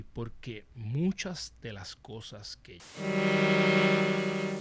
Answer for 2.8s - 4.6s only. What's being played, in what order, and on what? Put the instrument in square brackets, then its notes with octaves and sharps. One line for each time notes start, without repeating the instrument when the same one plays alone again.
[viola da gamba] D#3 F#3 G3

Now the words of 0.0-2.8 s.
porque muchas de las cosas que